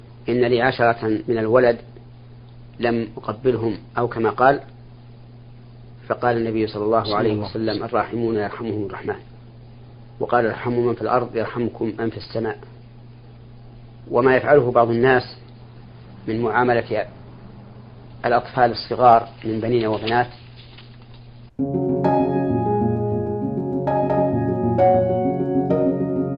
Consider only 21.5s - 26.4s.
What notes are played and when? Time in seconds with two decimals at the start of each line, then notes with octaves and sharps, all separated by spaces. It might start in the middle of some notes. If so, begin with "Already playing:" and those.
21.59 C#3
21.74 F#3
21.89 C#3
22.04 F#3 D#5 G#5
22.20 C#3
22.35 F#3
22.50 A#2
22.66 G#3
22.81 A#2
22.96 G#3
23.11 A#2
23.26 G#3
23.42 C#3
23.57 F#3
23.72 C#3
23.87 F#3 D#5 G#5
24.02 C#3
24.10 D#5 G#5
24.17 F#3
24.32 A#2
24.48 F#3
24.63 A#2
24.78 F#3 C#5 F#5
24.94 A#2
25.09 F#3
25.24 C#3
25.40 F#3
25.55 C#3
25.70 F#3 A#4 D#5
25.85 C#3
26.00 F#3
26.16 C#3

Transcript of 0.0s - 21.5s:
إن لي عشرة من الولد لم أقبلهم أو كما قال فقال النبي صلى الله عليه وسلم. الراحمون يرحمهم الرحمن. وقال ارحموا من في الأرض يرحمكم من في السماء. وما يفعله بعض الناس من معاملة الأطفال الصغار من بنين وبنات